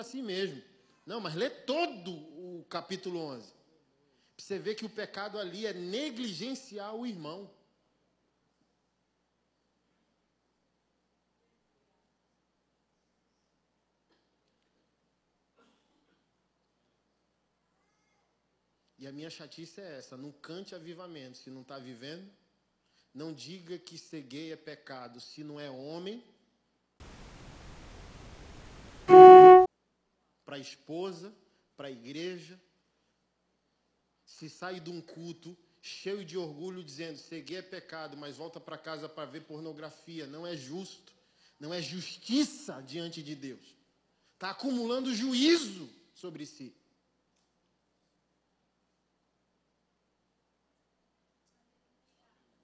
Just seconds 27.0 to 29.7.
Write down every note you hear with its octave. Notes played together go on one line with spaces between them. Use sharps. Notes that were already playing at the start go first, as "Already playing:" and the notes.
F#4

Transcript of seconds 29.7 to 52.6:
para a esposa, para a igreja. Se sai de um culto cheio de orgulho, dizendo: ceguei é pecado, mas volta para casa para ver pornografia. Não é justo. Não é justiça diante de Deus. Está acumulando juízo sobre si.